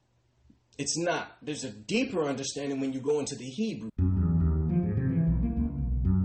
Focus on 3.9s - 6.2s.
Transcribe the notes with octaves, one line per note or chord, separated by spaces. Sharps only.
F#2
E2
D#2
F3
G#2
C3
E3
B1
A#3
C#2
B1
F#2